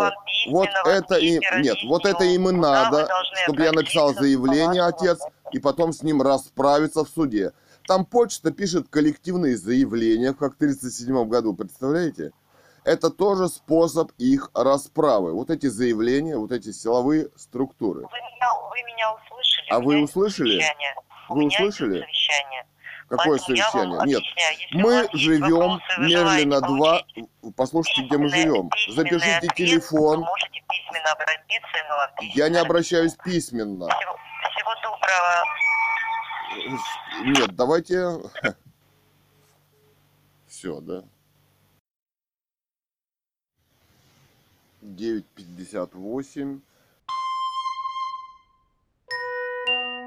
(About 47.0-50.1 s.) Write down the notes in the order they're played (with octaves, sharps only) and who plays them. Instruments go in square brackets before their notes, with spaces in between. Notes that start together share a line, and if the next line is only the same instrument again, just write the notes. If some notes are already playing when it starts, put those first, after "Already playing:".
[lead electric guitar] C6
[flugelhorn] B4 [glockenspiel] A#6
[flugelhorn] B3 [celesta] F7